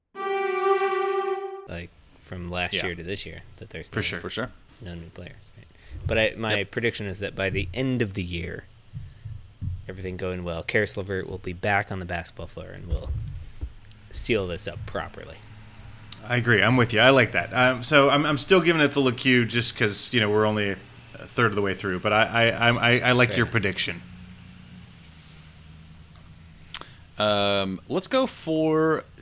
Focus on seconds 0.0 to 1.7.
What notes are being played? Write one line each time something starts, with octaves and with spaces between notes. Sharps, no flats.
F#4 G4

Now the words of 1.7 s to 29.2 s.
Like from last Yeah. year to this year, that there's For sure. For sure. no new players. Right? But I, my Yep. prediction is that by the end of the year, everything going well, Caris LeVert will be back on the basketball floor and we'll seal this up properly. I agree. I'm with you. I like that. Um, so I'm, I'm still giving it the Lecque just because you know we're only a third of the way through. But I I, I'm- I, I like Fair. your prediction. Um, let's go for